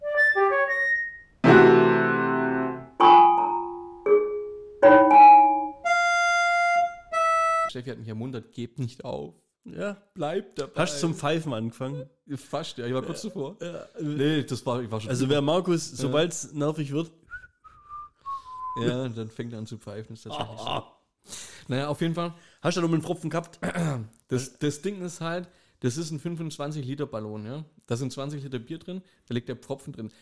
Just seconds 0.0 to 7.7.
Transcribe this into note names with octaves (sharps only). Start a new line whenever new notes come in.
D5
A6
G4
C#5
A#6
C3 E3 A3 F#4
F4 G5 G#5 B5 C#6 D#6
A#5
G#4
D#4 E4 C#5 G5 B5
G#5
F5
E5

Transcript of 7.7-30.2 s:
Steffi hat mich ermuntert, gebt nicht auf. Ja. Bleib dabei. Hast du zum Pfeifen angefangen? Fast, ja. Ich war kurz davor. Nee, das war, ich war schon. Also wer Markus, sobald es nervig wird, ja, dann fängt er an zu pfeifen. Ist tatsächlich so. ah, Naja, auf jeden Fall. hast du da noch einen Tropfen gehabt? Das, das Ding ist halt, das ist ein 25 Liter Ballon, ja. Da sind 20 Liter Bier drin, da liegt der Pfropfen drin.